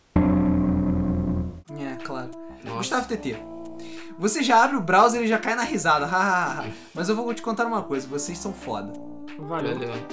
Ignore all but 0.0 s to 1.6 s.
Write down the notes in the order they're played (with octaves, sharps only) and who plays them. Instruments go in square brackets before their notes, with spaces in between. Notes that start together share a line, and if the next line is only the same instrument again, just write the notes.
[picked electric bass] E1 F2 F#3 D4